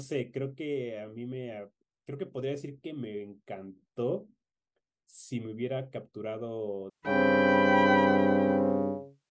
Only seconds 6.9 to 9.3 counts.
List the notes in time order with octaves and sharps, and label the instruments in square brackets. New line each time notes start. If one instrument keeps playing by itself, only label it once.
[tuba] G2 [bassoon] C#3 [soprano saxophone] C4 [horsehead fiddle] G5 B5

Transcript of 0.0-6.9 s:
sé, creo que a mí me, creo que podría decir que me encantó si me hubiera capturado